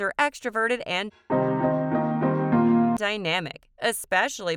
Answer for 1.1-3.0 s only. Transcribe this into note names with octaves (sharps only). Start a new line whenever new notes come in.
C3 D#3 G3 C4 D#4
D#3 C4 D#4
D#3 A#3 D#4
D#3 G3 C4 D#4
A#2 A#3 F4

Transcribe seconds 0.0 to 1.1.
are extroverted and